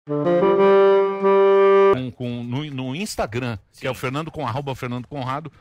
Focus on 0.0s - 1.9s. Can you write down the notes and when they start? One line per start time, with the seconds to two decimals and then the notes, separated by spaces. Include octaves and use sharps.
0.09 D3
0.25 F3
0.41 G3
0.57 G3
1.23 G3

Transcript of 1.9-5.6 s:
com, com- no, no Instagram, que é o Fernando com arroba Fernando Conrado.